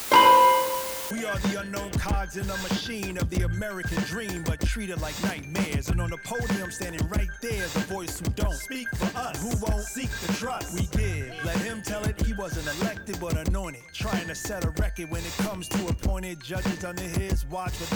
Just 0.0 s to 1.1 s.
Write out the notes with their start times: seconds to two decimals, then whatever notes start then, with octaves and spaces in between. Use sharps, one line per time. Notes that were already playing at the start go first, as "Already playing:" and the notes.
0.12 C5 A#5 B5